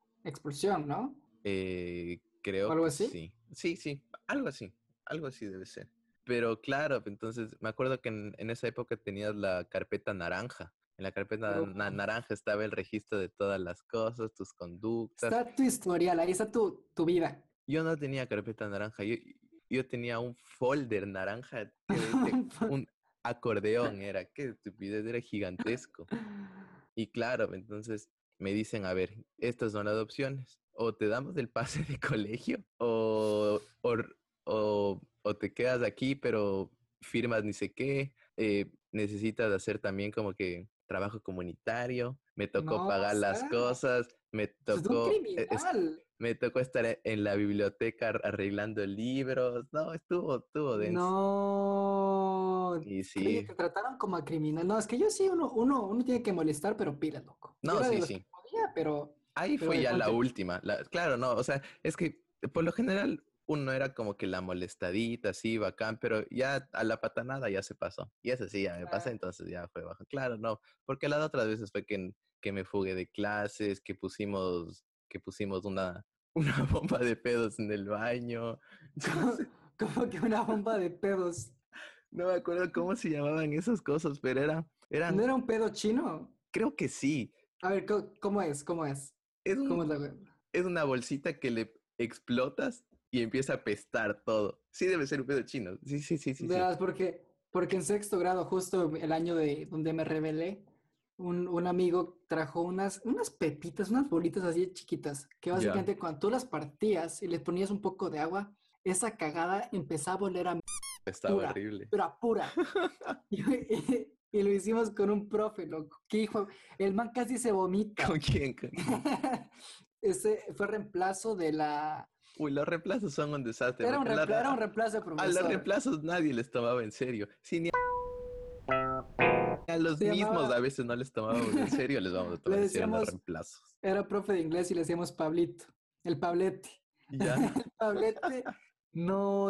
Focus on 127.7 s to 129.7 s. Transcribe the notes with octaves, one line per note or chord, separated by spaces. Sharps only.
B4
C3 E5
B2 D#3 F3 G#3 A#3 B3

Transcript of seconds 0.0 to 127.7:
expulsión, ¿no? eh, creo ¿O algo así? sí. Sí, sí, algo así. Algo así debe ser. Pero claro, entonces me acuerdo que en, en esa época tenías la carpeta naranja. En la carpeta naranja estaba el registro de todas las cosas, tus conductas. Está tu historial, ahí está tu, tu vida. Yo no tenía carpeta naranja, yo, yo tenía un folder naranja, un acordeón era, qué estupidez, era gigantesco. Y claro, entonces me dicen, a ver, estas son las opciones, o te damos el pase de colegio, o, o, o- o te quedas aquí, pero firmas ni sé qué, eh, necesitas hacer también como que trabajo comunitario, me tocó No, pagar o las cosas, me Es un tocó... eh, es- criminal. Me tocó estar e- en la biblioteca ar- arreglando libros. No, estuvo, estuvo denso. No. Y Oye, sí, te trataron como a criminal. No, es que yo sí, uno, uno, uno tiene que molestar, pero pila, loco. No, sí, sí. podía, pero ahí pero fue ya la última. la- claro, no, o sea, es que por lo general uno era como que la molestadita, así, bacán, pero ya a la patanada ya se pasó. Y eso sí, ya me pasé, Claro. entonces ya fue bajo. Claro, no, porque las otras veces fue que, que me fugué de clases, que pusimos, que pusimos una, una bomba de pedos en el baño. como, como que una bomba de pedos. No me acuerdo cómo se llamaban esas cosas, pero era, eran, ¿No era un pedo chino? creo que sí. A ver, ¿cómo es? ¿Cómo es? Es, un- ¿Cómo es la es una bolsita que le explotas y empieza a pestar todo. Sí, debe ser un pedo chino. Sí, sí, sí, sí. porque, porque en sexto grado, justo el año de donde me rebelé, un, un amigo trajo unas, unas pepitas, unas bolitas así chiquitas, que básicamente cuando tú las partías y les ponías un poco de agua, esa cagada empezaba a oler a Estaba pura. horrible. pero a pura. y, y- y lo hicimos con un profe, loco. Que hijo, el man casi se vomita. ¿Con quién? Ese fue reemplazo de la... Uy, los reemplazos son un desastre. Era un, porque la- reempla- era un reemplazo de a los profesor. reemplazos nadie les tomaba en serio. Si ni